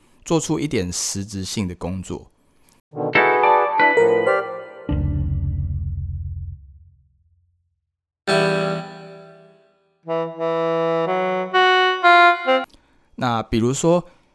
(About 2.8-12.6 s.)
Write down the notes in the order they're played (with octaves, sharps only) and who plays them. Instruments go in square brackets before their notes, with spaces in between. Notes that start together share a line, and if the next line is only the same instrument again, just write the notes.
[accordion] B2 D3 D#3
[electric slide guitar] D#4 E4 A4 [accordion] F#4 G#4 B4
[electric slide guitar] D5 [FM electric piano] A5
[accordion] D4 E4 [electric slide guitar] B4
[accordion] A2 F3 [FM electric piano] A#4
[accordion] G4 D5 F6 [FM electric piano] C5
[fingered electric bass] F1 C#2 D4
[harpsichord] E2 B3 E4 [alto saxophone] G3
[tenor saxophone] E3
E3
F#3
F#4
F4
C4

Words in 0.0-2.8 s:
做出一点实质性的工作。